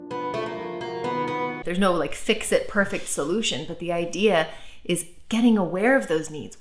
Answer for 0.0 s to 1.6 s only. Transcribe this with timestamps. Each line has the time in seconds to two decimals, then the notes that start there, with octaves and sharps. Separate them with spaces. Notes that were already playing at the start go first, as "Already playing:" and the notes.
Already playing: F3 A#3 D4
0.10 F3 B3
0.34 F3 A3
0.46 A#3
0.57 F3
0.81 A#3 F#4
1.04 D#3 B3
1.27 B3 F#4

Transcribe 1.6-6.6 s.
There's no like fix it perfect solution, but the idea is getting aware of those needs.